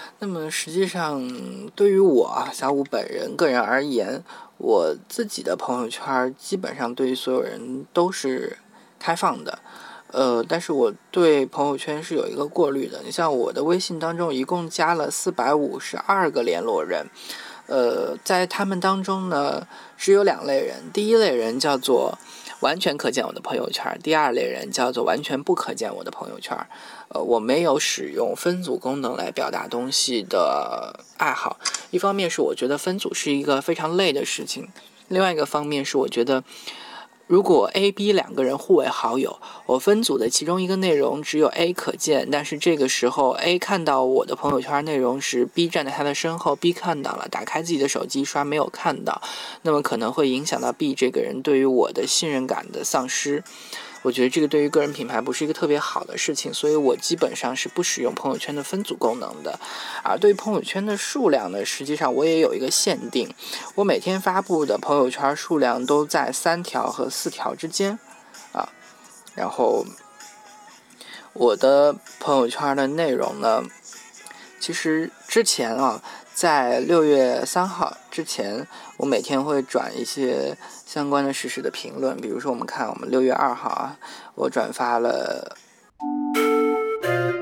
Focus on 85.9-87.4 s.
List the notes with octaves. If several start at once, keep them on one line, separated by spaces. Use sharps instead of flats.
B3 D4
A4
B2 F4 C5 D5 D#5 F5